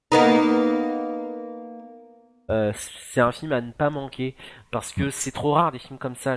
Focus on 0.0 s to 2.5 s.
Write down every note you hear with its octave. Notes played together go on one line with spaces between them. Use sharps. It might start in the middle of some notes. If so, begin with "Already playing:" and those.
A#3 B3 D#4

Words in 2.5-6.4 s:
euh, c'est un film à ne pas manquer parce que c'est trop rare des films comme ça.